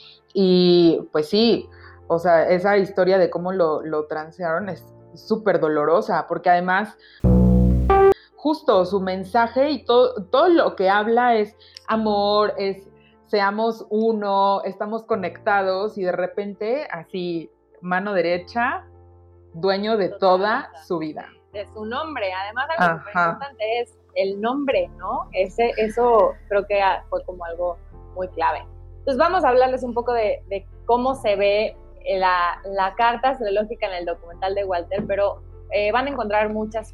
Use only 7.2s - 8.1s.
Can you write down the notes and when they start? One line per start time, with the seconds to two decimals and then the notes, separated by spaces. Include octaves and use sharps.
7.24 B1
7.90 G4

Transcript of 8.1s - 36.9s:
justo su mensaje y todo, todo lo que habla es amor, es seamos uno, estamos conectados y de repente así, mano derecha, dueño de toda su vida. De su nombre, además algo muy importante es el nombre, ¿no? Ese, eso creo que fue como algo muy clave. Entonces vamos a hablarles un poco de, de cómo se ve la, la, carta astrológica en el documental de Walter, pero eh, van a encontrar muchas